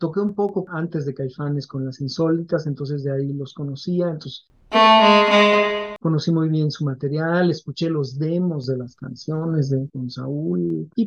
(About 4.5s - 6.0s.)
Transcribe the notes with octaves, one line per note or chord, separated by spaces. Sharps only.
A3
G#3
G#3